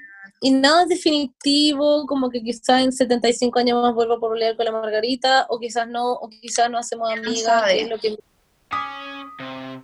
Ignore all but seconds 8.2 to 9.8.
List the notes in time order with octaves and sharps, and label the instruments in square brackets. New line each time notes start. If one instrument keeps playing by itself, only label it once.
[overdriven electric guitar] C#4 G#5 [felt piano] D6 D#6 B6
[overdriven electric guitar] C3